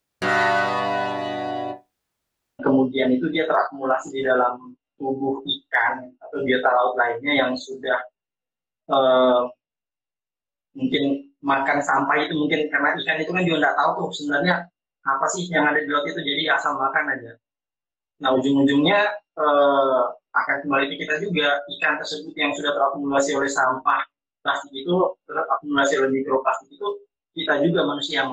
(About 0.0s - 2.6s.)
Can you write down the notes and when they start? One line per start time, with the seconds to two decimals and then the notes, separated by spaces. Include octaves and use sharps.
0.22 G2 B2